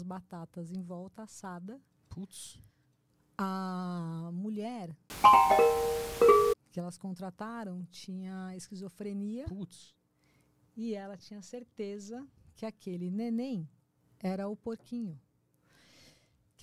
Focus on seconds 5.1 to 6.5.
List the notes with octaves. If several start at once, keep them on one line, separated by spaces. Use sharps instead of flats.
G#5 C6
G5 A#5
D#5 G5
A#4
A#4
G#4